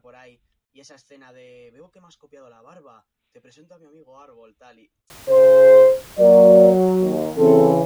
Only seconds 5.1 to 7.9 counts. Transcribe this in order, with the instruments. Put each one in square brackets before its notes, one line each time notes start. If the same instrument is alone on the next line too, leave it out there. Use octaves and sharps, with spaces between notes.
[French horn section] C#3 G#4 C5
[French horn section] F#3 [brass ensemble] A#3 A#4 D5
[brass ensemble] D#2
[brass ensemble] C#3 E3 [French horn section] C4 A4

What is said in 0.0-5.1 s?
por ahí, y esa escena de veo que me has copiado la barba, te presento a mi amigo Árbol, tal, y